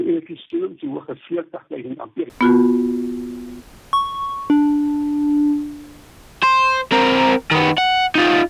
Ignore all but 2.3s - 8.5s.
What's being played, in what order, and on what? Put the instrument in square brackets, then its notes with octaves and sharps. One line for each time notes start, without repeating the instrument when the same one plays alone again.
[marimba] B3 F4 F#4
[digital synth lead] C#6
D4
[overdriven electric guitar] C5
C4 A#4
D#3 B3
F#5
D#4 F4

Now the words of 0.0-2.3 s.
elektriestroom so hoog as 40000 ampere.